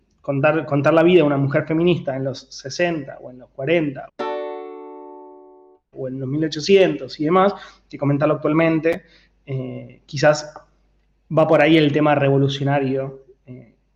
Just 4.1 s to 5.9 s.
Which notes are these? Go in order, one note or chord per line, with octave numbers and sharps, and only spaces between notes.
D4 F#4 A4